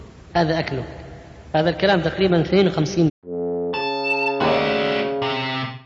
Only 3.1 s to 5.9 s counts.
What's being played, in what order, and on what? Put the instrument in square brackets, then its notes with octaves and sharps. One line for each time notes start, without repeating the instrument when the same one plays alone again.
[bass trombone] F2
[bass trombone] C#3 [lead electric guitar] A5
[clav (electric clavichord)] D#2 [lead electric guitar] F#4 D5
[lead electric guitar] C3